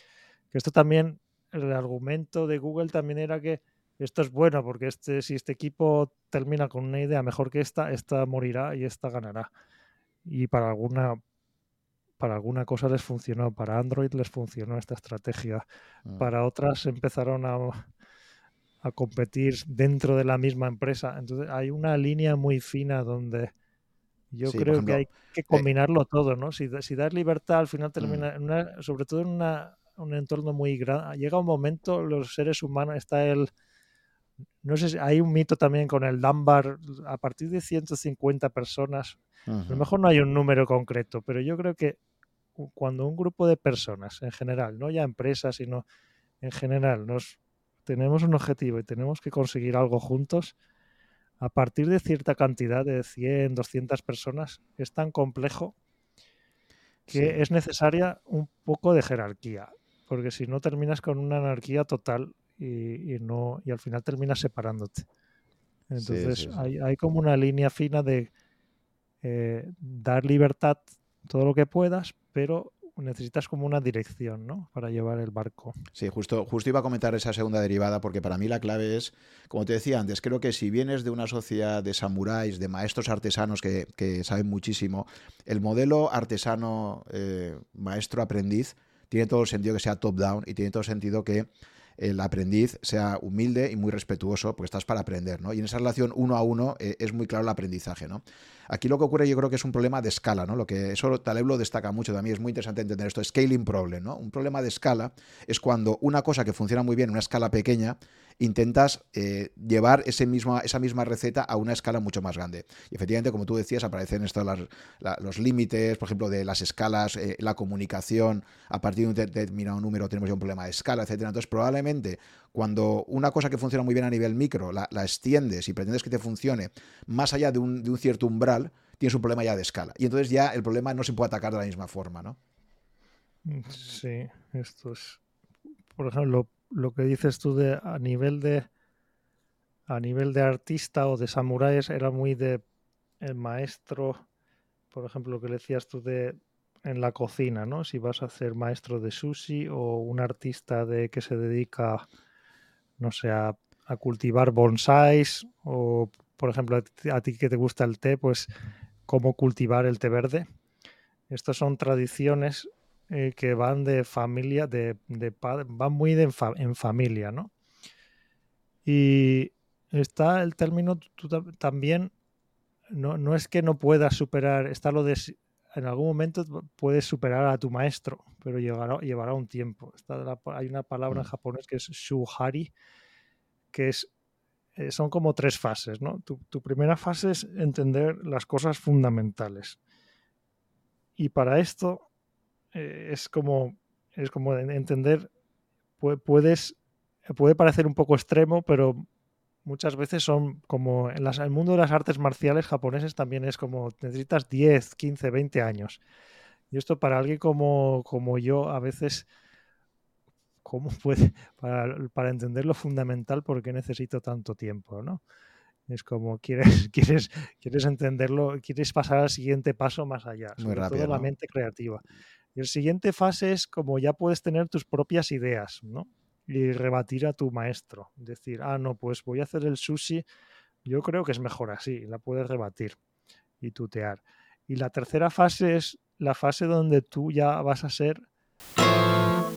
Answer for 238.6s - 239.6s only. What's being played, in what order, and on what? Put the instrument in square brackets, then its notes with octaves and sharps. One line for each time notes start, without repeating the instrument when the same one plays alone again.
[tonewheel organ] A2 [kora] E3 A3 B3 [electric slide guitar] F3 [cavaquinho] C5 C#5 E5